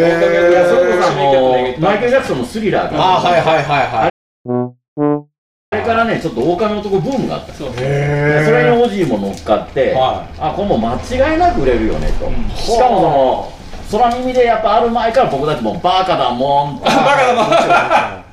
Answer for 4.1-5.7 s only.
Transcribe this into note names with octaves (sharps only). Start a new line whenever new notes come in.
B2
D3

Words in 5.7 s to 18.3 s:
あれからねちょっと狼男ブームがあった。そう。へえそれにオジーも乗っかって、はあこれもう間違いなく売れるよねと、ん。しかもその空耳でやっぱある前から僕たちもバカだもんバカだもん。